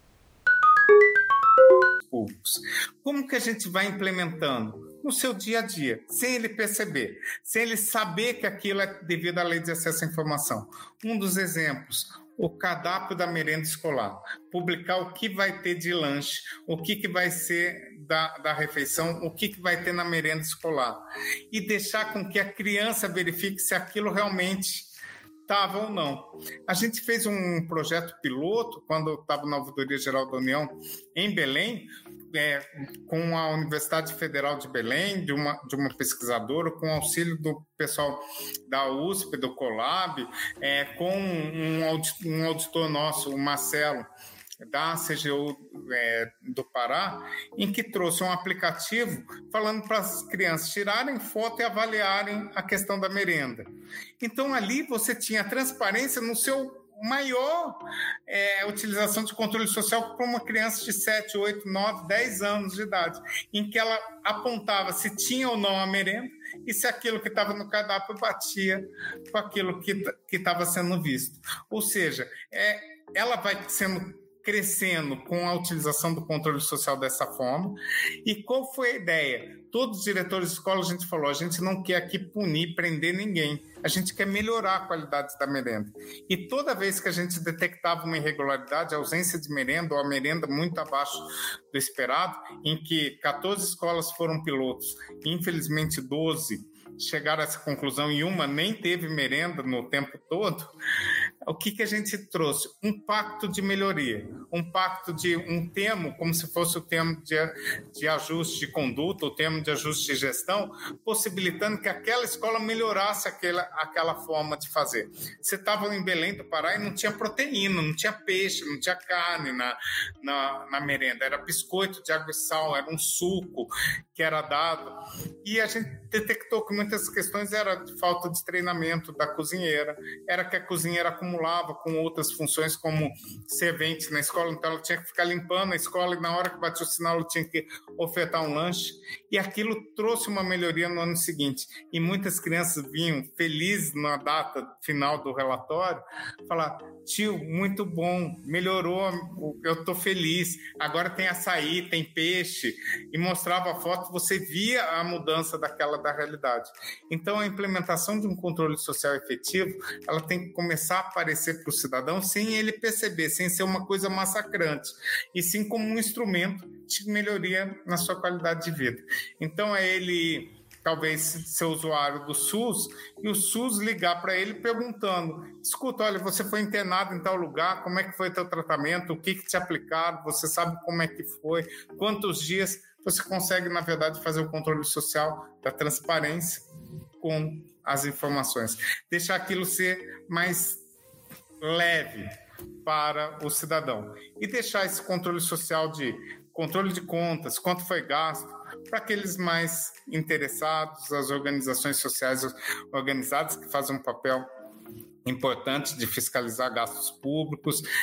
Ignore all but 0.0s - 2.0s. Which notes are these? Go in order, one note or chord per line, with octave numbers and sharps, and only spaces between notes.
F#6
D#6
G#6
G#4
B6
G6
C#6
E6
C5
F#4
F#6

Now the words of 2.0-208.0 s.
públicos. Como que a gente vai implementando? No seu dia a dia, sem ele perceber, sem ele saber que aquilo é devido à lei de acesso à informação. Um dos exemplos, o cardápio da merenda escolar, publicar o que vai ter de lanche, o que, que vai ser da, da refeição, o que, que vai ter na merenda escolar, e deixar com que a criança verifique se aquilo realmente estava ou não. A gente fez um projeto piloto quando estava na Ouvidoria Geral da União em Belém, é, com a Universidade Federal de Belém, de uma, de uma pesquisadora, com auxílio do pessoal da USP, do Colab, é, com um, um auditor nosso, o Marcelo, da CGU é, do Pará, em que trouxe um aplicativo falando para as crianças tirarem foto e avaliarem a questão da merenda. Então ali você tinha transparência no seu maior é, utilização de controle social para uma criança de 7, 8, 9, 10 anos de idade, em que ela apontava se tinha ou não a merenda e se aquilo que estava no cardápio batia com aquilo que estava sendo visto. Ou seja, é, ela vai sendo crescendo com a utilização do controle social dessa forma. E qual foi a ideia? Todos os diretores de escola, a gente falou, a gente não quer aqui punir, prender ninguém. A gente quer melhorar a qualidade da merenda. E toda vez que a gente detectava uma irregularidade, ausência de merenda ou a merenda muito abaixo do esperado, em que 14 escolas foram pilotos, infelizmente 12 chegaram a essa conclusão e uma nem teve merenda no tempo todo, o que, que a gente trouxe? Um pacto de melhoria, um pacto de um termo, como se fosse o termo de, de ajuste de conduta, o termo de ajuste de gestão, possibilitando que aquela escola melhorasse aquela, aquela forma de fazer. Você estava em Belém do Pará e não tinha proteína, não tinha peixe, não tinha carne na, na, na merenda, era biscoito de água e sal, era um suco que era dado. E a gente detectou que muitas questões era de falta de treinamento da cozinheira, era que a cozinheira acumulava com outras funções como servente na escola, então ela tinha que ficar limpando a escola e na hora que batia o sinal ela tinha que ofertar um lanche. E aquilo trouxe uma melhoria no ano seguinte. E muitas crianças vinham felizes na data final do relatório, falar: tio, muito bom, melhorou, eu estou feliz. Agora tem açaí, tem peixe. E mostrava a foto, você via a mudança daquela da realidade. Então, a implementação de um controle social efetivo, ela tem que começar a aparecer para o cidadão sem ele perceber, sem ser uma coisa massacrante, e sim como um instrumento de melhoria na sua qualidade de vida. Então, é ele talvez ser usuário do SUS e o SUS ligar para ele perguntando: escuta, olha, você foi internado em tal lugar, como é que foi teu tratamento, o que, que te aplicaram, você sabe como é que foi, quantos dias você consegue, na verdade, fazer o controle social da transparência com as informações. Deixar aquilo ser mais leve para o cidadão e deixar esse controle social de controle de contas, quanto foi gasto, para aqueles mais interessados, as organizações sociais organizadas que fazem um papel importante de fiscalizar gastos públicos,